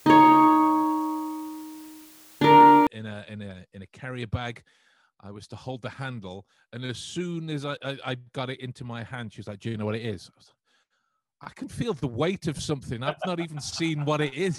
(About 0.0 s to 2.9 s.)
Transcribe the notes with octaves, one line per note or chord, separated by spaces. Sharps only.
D#4 C#5
D4 A#4